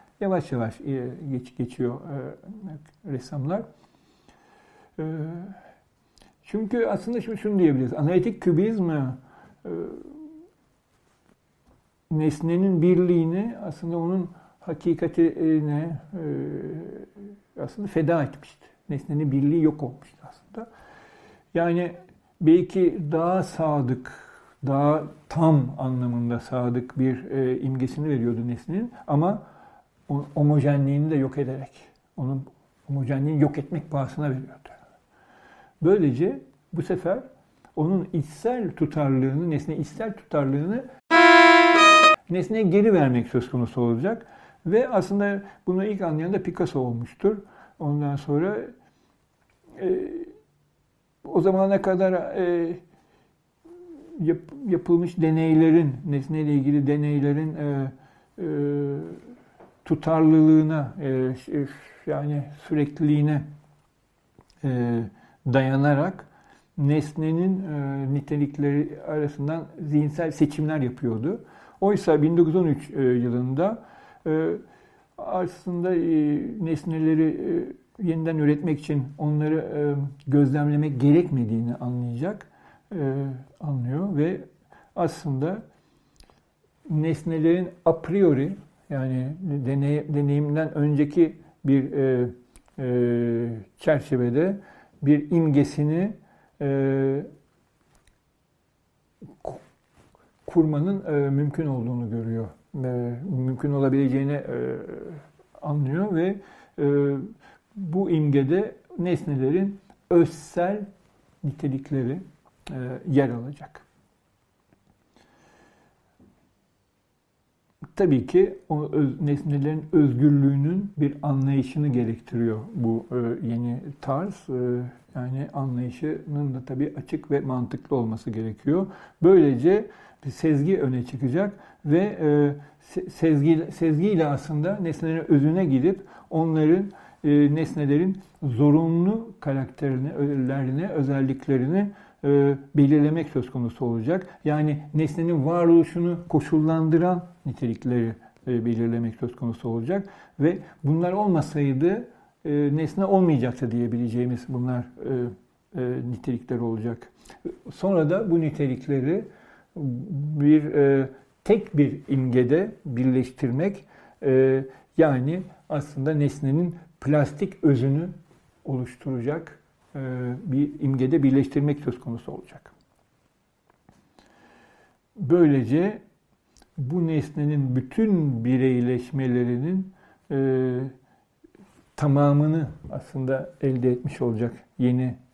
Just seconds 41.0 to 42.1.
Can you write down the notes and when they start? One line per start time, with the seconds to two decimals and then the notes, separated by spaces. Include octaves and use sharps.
41.11 E4 F4
41.77 D#5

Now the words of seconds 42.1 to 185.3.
nesneye geri vermek söz konusu olacak. Ve aslında bunu ilk anlayan da Picasso olmuştur. Ondan sonra e, o zamana kadar e, yap, yapılmış deneylerin, nesneyle ilgili deneylerin e, e, tutarlılığına, e, yani sürekliliğine e, dayanarak nesnenin e, nitelikleri arasından zihinsel seçimler yapıyordu. Oysa 1913 e, yılında e, aslında e, nesneleri e, yeniden üretmek için onları e, gözlemlemek gerekmediğini anlayacak anlıyor ve aslında nesnelerin a priori yani deney, deneyimden önceki bir e, e, çerçevede bir imgesini e, kurmanın e, mümkün olduğunu görüyor. E, mümkün olabileceğini e, anlıyor ve e, bu imgede nesnelerin özsel nitelikleri e, yer alacak. tabii ki o öz, nesnelerin özgürlüğünün bir anlayışını gerektiriyor bu e, yeni tarz. E, yani anlayışının da tabii açık ve mantıklı olması gerekiyor. Böylece bir sezgi öne çıkacak ve sezgi, sezgiyle aslında nesnelerin özüne gidip onların e, nesnelerin zorunlu karakterlerini, özelliklerini e, belirlemek söz konusu olacak. Yani nesnenin varoluşunu koşullandıran nitelikleri e, belirlemek söz konusu olacak ve bunlar olmasaydı e, nesne olmayacaktı diyebileceğimiz bunlar nitelikler olacak. Sonra da bu nitelikleri bir tek bir imgede birleştirmek yani aslında nesnenin plastik özünü oluşturacak e, bir imgede birleştirmek söz konusu olacak. Böylece bu nesnenin bütün bireyleşmelerinin e, tamamını aslında elde etmiş olacak yeni